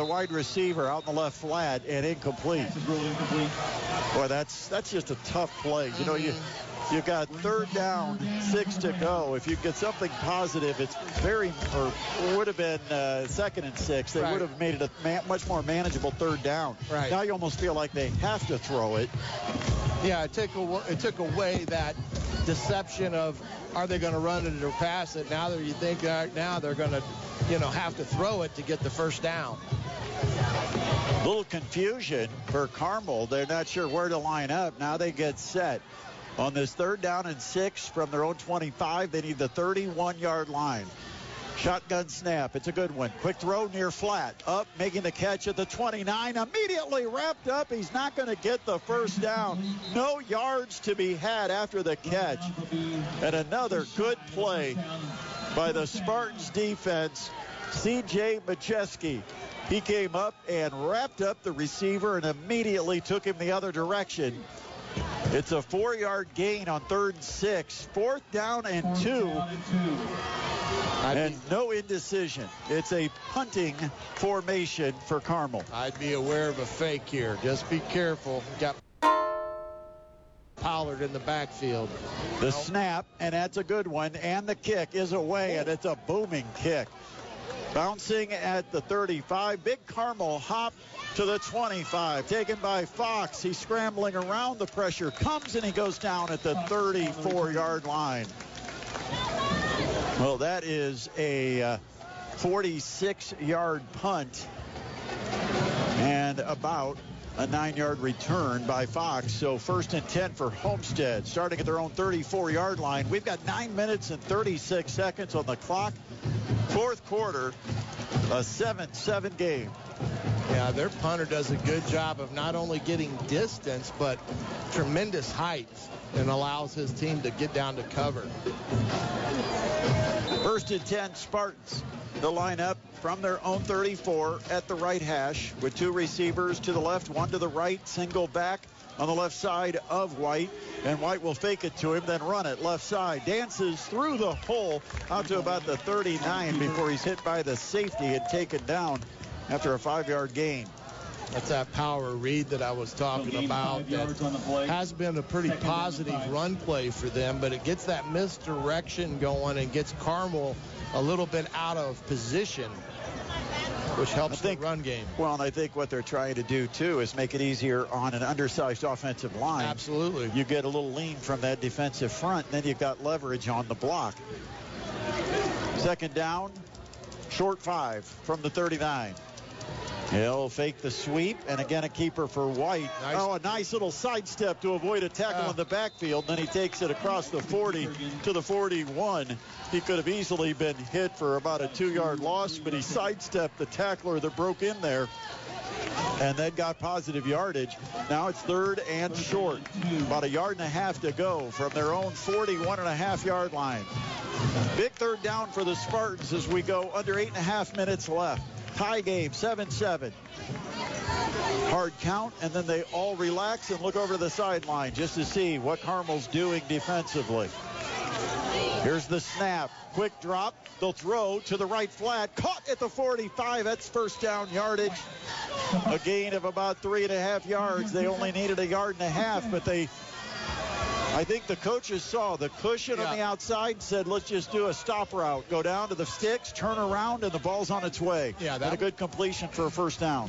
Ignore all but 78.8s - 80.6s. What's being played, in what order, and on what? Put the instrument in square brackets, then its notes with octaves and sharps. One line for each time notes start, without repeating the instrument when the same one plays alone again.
[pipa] D#4 F4 A4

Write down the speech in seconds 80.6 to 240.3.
Pollard in the backfield. The snap, and that's a good one, and the kick is away, and it's a booming kick. Bouncing at the 35. Big Carmel hop to the 25. Taken by Fox. He's scrambling around. The pressure comes, and he goes down at the 34 yard line. Well, that is a uh, 46 yard punt and about a nine yard return by Fox. So first and 10 for Homestead, starting at their own 34 yard line. We've got nine minutes and 36 seconds on the clock. Fourth quarter, a 7 7 game. Yeah, their punter does a good job of not only getting distance, but tremendous height and allows his team to get down to cover. First and 10 Spartans. The lineup from their own 34 at the right hash with two receivers to the left, one to the right, single back on the left side of White. And White will fake it to him, then run it left side. Dances through the hole out to about the 39 before he's hit by the safety and taken down after a five yard gain. That's that power read that I was talking about that has been a pretty positive run play for them, but it gets that misdirection going and gets Carmel a little bit out of position, which helps think, the run game. Well, and I think what they're trying to do too is make it easier on an undersized offensive line. Absolutely. You get a little lean from that defensive front, and then you've got leverage on the block. Second down, short five from the 39. He'll fake the sweep, and again a keeper for White. Nice. Oh, a nice little sidestep to avoid a tackle Uh. in the backfield. Then he takes it across the 40 to the 41. He could have easily been hit for about a two-yard loss, but he sidestepped the tackler that broke in there and then got positive yardage. Now it's third and short. About a yard and a half to go from their own 41 and a half yard line. Big third down for the Spartans as we go under eight and a half minutes left. Tie game, 7-7. Hard count, and then they all relax and look over to the sideline just to see what Carmel's doing defensively. Here's the snap. Quick drop. They'll throw to the right flat. Caught at the 45. That's first down yardage. A gain of about three and a half yards. They only needed a yard and a half, but they. I think the coaches saw the cushion on the outside and said, let's just do a stop route. Go down to the sticks, turn around, and the ball's on its way. Yeah, that- and a good completion for a first down.